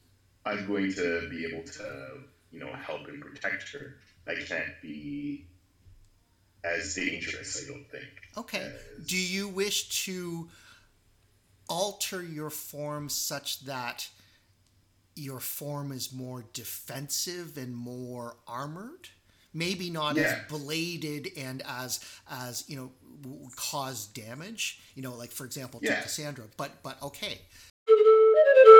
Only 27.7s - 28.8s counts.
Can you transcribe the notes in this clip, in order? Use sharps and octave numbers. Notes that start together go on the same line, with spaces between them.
A4
G#4
A4
D#5
C#5
C5
A4